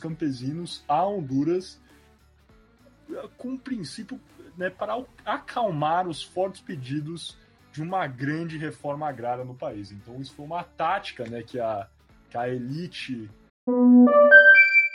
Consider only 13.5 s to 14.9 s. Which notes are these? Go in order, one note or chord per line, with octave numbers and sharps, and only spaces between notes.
B3
D5
G6
D7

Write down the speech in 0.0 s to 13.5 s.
campesinos a Honduras com um princípio né, para acalmar os fortes pedidos de uma grande reforma agrária no país. Então isso foi uma tática né, que, a, que a elite